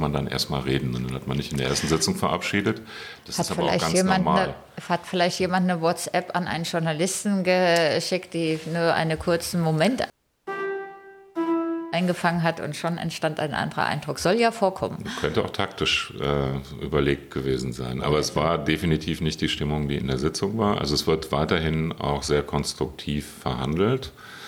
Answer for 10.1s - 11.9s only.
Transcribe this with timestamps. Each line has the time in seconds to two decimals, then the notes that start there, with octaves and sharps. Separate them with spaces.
10.48 G4
11.36 E4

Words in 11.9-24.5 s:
eingefangen hat und schon entstand ein anderer Eindruck. Soll ja vorkommen. Könnte auch taktisch äh, überlegt gewesen sein. Aber es war definitiv nicht die Stimmung, die in der Sitzung war. Also es wird weiterhin auch sehr konstruktiv verhandelt.